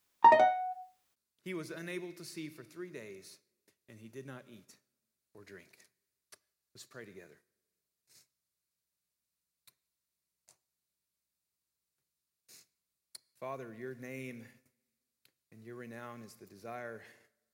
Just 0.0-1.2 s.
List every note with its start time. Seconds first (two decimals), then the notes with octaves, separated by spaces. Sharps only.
0.24 A#5
0.32 D#5
0.39 F#5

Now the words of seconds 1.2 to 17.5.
He was unable to see for three days, and he did not eat or drink. Let's pray together. Father, your name and your renown is the desire